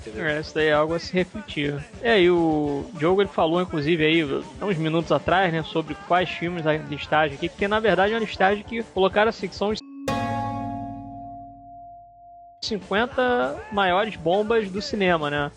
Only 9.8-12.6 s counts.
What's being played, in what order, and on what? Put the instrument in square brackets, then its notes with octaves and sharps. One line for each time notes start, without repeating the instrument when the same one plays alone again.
[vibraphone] C#4
[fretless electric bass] G1 A2 A#3 [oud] C#4 [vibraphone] F5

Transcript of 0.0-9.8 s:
entendeu? É, isso daí é algo a se refletir. É, e o Diogo ele falou, inclusive, aí, uns minutos atrás, né, sobre quais filmes da listagem aqui, porque na verdade é uma listagem que colocaram assim, que são os